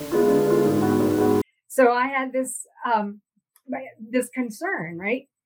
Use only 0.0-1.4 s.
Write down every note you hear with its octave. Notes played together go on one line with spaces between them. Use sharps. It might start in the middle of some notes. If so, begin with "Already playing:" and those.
Already playing: D3
G#3 B3 F4
D3
G#3 B3 F4
G#2
G#3 B3 F#4
G#2
G#3 B3 F#4